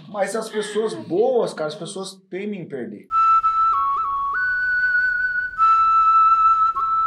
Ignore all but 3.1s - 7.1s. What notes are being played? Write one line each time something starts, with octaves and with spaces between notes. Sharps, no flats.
E6
E6
C#6
E6
C#6
F#6
E6
C#6
E6